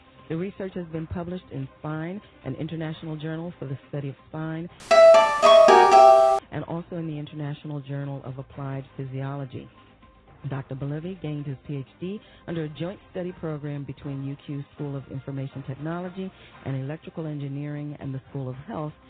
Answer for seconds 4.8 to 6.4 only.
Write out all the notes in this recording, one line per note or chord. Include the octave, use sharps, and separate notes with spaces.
E5
D5 A5
D#5 E5 B5 C#6
F#4 G4 A#4 G#5
G4 E5